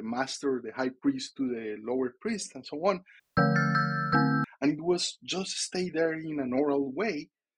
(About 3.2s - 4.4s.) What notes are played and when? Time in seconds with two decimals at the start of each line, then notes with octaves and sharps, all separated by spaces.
3.37 D3 F3 A3 E6 G6
3.56 F6 A6
3.75 E6 G6
4.12 D3 A3 C4 E6 G6